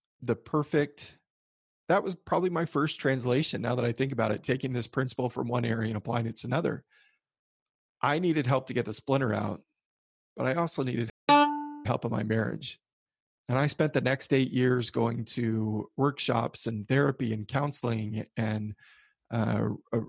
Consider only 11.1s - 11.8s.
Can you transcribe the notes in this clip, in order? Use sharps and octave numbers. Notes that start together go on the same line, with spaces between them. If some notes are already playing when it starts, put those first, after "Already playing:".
D4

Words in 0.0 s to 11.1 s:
the perfect that was probably my first translation now that i think about it taking this principle from one area and applying it to another. I needed help to get the splinter out but i also needed